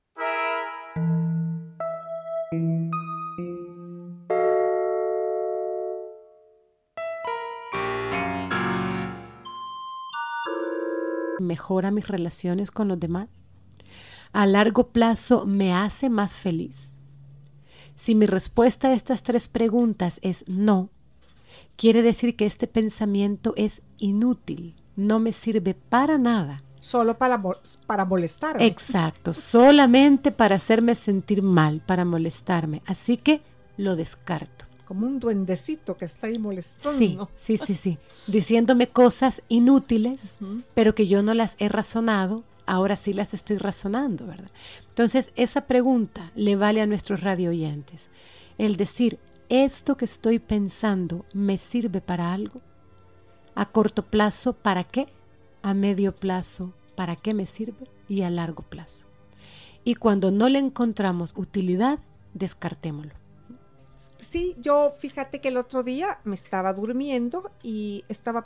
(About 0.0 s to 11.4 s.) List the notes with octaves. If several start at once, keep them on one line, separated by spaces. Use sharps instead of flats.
E4 G#4 A#4 E5 B5
E3
E5
E3
D#6
F3
F#4 A4 D#5 F5
E5
A#4 B5
A#1 G4 C#6 D7
F#2 F5 C#7 D#7
C#2 A#2 F#3 E6 F6 G#6
C6
A#5 D6 F#6
E4 F4 A4 A#4 C5 C#5